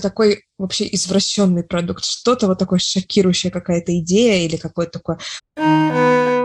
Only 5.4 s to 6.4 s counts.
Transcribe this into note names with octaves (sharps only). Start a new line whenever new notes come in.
D#3 D#4
B3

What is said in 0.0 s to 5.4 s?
такой вообще извращенный продукт, что-то вот такое шокирующая какая-то идея или какое-то такое